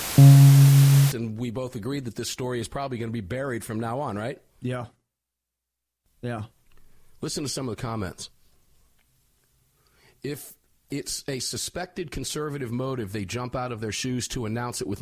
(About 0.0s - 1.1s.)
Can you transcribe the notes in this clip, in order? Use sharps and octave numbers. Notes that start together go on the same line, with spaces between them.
C#3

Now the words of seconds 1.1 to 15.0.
And we both agreed that this story is probably going to be buried from now on, right? Yeah. Yeah. Listen to some of the comments. If it's a suspected conservative motive, they jump out of their shoes to announce it with